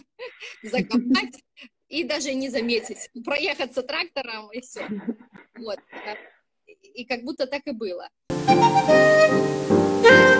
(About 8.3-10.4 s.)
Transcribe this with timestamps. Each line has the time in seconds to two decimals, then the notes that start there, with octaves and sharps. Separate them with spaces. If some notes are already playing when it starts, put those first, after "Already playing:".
Already playing: D3 F3 C4 F4
8.48 D3 F3 C4 F4 G5
8.61 A#5
8.75 G5
8.88 D3 G3 C4 D#5
9.29 D3 G3 C4
9.70 G2 F3 A#3 D4
10.04 A#4
10.09 G2 F3 A#3 D4 C5